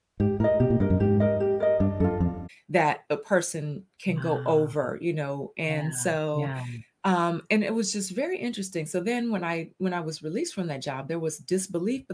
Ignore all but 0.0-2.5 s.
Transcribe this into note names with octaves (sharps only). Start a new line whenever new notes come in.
G#2 G4
A2 A#4 D#5
B2 G4
A#2
G2 A#4 D#5
F#2
G#2 G4
A#4 D#5
G4
A#4 D#5
G2 D4
F#2 F4 A4
F2 D4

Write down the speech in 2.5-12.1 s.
that a person can wow. go over, you know? And yeah. so, yeah. um, and it was just very interesting. So then when I, when I was released from that job, there was disbelief, but